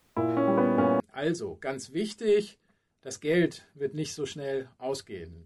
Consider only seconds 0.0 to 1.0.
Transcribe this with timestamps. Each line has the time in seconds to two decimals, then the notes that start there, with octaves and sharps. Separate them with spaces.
0.16 A#2 E4
0.37 C#4
0.47 G3
0.58 B3
0.78 A#2 C#4